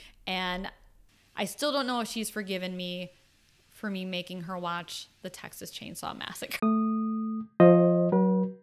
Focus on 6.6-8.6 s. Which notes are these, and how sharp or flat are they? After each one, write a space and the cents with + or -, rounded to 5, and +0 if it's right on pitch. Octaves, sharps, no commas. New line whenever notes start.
A3 +0 D#6 -10
F3 +0 C5 +20 D#5 +0
F#3 +15 B4 -40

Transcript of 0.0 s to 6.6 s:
And I still don't know if she's forgiven me for me making her watch the Texas Chainsaw Massacre.